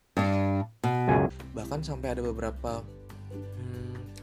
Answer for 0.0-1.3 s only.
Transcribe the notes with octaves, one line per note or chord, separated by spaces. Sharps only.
G2 D4
B2
C#2 F#2 G#5